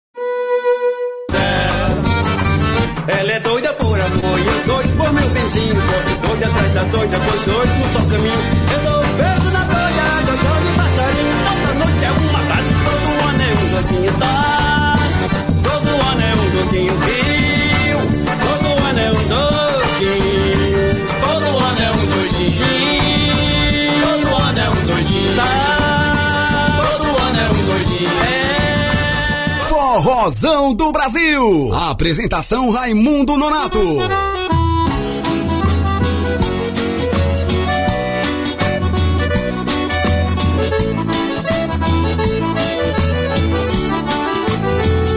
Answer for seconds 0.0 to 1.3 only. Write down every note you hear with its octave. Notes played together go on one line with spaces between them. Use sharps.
B4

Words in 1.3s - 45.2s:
dela. Ela é doida por amor eu doido por meu benzinho. Doido, doido atrás da doida, pois doido no só caminho. Eu dou um beijo na doida, doidão de passarinho. Toda noite é uma tarde, todo ano é um doidinho, tá? Todo ano é um doidinho, viu? Todo ano é um doidinho. Vozão do Brasil. Apresentação Raimundo Nonato.